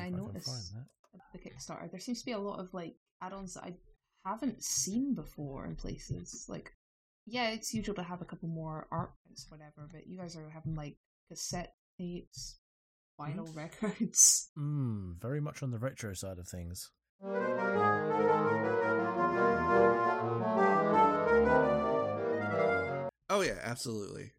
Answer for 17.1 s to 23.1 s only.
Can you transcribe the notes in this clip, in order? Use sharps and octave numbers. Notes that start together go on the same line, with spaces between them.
G3 A#3
B4
B2 C5
G3 A#3 A#4
G#2 G#4
D#3 G#3
G#2 A4
A#4
D#3 G#3 A4
A2 A#4
F#3 A#3 B4
A2 A#4
F#3 A#3 F4
E2 F4
B2 G3 A#3
E2
B2 G3 A#3
A#2
F#3 A3
A#2
F#3 A3
G2 G4
E3 G#3
G2 A4
E3 G#3
D2 A#4
C3 D#3 B4
D2 D5
C3 D#3
G#2
E3 G3 A#3
G#2 D#5
F5
E3 G3 A#3 E5
F5
F#2
C#3 F#3 A#3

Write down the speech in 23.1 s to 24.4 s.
Oh yeah, absolutely.